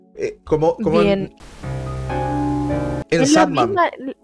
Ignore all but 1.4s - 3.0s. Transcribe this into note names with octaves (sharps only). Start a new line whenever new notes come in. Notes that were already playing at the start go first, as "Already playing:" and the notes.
C2
D#6
C4 D4 F#4 C5 G#5
D#2 D5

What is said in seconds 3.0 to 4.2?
en, en Sandman. misma-